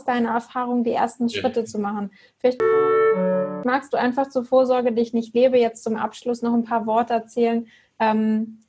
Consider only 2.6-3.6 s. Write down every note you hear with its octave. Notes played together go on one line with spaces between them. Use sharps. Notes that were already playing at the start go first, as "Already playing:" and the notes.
Already playing: B2 F#4 A4
D3
D3
F#3
D3